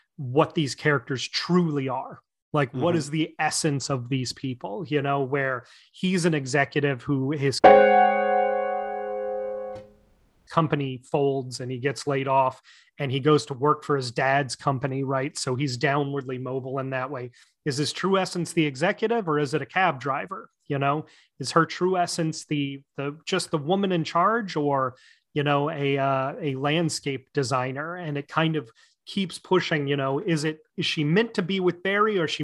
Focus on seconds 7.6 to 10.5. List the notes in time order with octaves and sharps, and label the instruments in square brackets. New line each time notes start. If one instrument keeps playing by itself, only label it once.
[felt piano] G#3 C5 C#5 F#5 G5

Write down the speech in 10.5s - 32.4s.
company folds and he gets laid off and he goes to work for his dad's company right? So he's downwardly mobile in that way. Is his true essence the executive or is it a cab driver you know? Is her true essence the the just the woman in charge or you know a uh, a landscape designer? And it kind of keeps pushing you know is it is she meant to be with barry or she